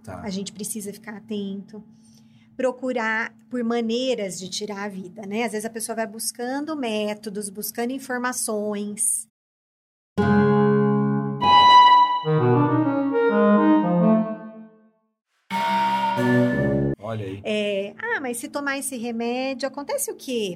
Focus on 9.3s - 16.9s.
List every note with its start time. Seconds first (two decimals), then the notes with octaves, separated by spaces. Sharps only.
10.18 C#3 G#3
11.43 G#5 B5
12.26 D#3
12.39 B2
12.55 D4
12.68 D#4
12.84 C#4
13.13 A#4
13.31 G#3
13.58 D#4
13.83 F3
13.99 A3
15.51 G3 E5 A#5
16.17 B2 D5
16.52 C#2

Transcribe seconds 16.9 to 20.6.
Olha aí. É, ah, mas se tomar esse remédio, acontece o quê?